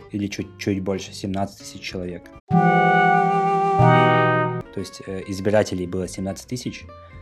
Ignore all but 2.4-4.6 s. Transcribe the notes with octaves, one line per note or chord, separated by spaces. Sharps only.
E3 F3 G#3 G4 F#5
B2 E3 D#4 F#5